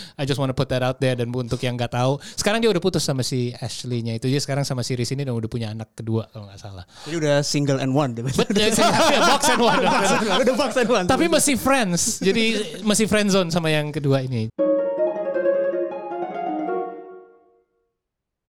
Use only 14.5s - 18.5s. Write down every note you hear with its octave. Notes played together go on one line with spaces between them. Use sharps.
D#4 C#5
A#4
F4 D#5
G#5
G#4 D#5
C#5
F4 C5
C#5
G#4 C5
C#5
F4 D#5
G#4 G#5
F4 F5
F#5
G#4 F5
D#4 F#5
F5
F#4 A#4